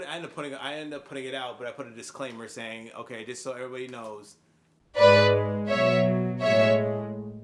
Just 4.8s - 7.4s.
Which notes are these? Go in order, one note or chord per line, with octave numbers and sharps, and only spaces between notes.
G#2 G#3 B4 D5
B2 F#3 C#5 E5
A2 G#3 C#5 E5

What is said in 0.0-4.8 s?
I ended up putting I ended up putting it out, but I put a disclaimer saying, okay, just so everybody knows,